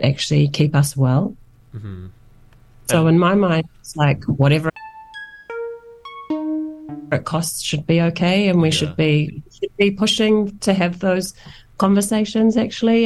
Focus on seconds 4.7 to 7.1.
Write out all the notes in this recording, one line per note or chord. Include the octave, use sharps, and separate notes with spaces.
A5
G#6
A#4
C#6
D#4
D3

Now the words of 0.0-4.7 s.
actually keep us well. So in my mind, it's like whatever